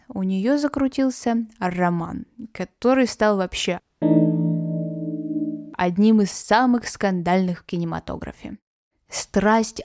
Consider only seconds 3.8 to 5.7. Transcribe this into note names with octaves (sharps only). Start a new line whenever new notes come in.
E3 A3 D4 D#4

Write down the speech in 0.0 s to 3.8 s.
у нее закрутился роман, который стал вообще